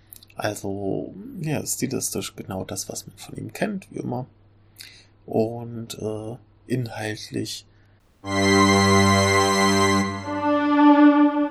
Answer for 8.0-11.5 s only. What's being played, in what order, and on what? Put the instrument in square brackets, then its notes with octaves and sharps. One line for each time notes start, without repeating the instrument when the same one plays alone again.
[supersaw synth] G2 C6 B6 C7
[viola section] D4